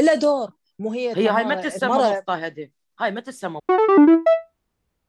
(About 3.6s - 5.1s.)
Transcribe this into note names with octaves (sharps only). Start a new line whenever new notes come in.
F#4
A4
G4
D4
E4
E5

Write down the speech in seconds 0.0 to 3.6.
إلا دور مو هي هي هاي ما تسمى مضطهدة هاي ما تسمى.